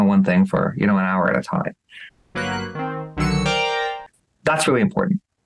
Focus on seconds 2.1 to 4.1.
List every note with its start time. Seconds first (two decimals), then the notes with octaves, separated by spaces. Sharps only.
2.35 G1 F#3 A#3 B4 F#6
2.75 D#3 C4
3.17 B1 D3 D#3 F#3 E6 C#7
3.46 A#4 C5 D5 G5 A#5 D6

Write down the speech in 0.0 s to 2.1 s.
on one thing for, you know, an hour at a time.